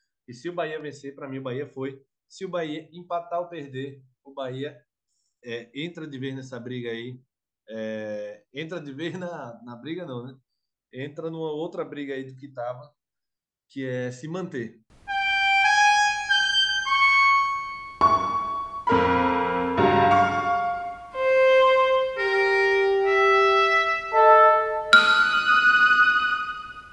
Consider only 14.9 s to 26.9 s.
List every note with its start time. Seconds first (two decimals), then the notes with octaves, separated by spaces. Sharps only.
15.09 G5
15.65 G#5
16.30 G6
16.87 C#6
18.01 C#6
18.87 F2 A#4 B5
19.77 C#2 G2 F#3 A#5
20.11 F5 C#6
21.15 C5
22.18 G4 A#4
23.06 E5
24.14 A4 D#5
24.93 D#6 F6 F#6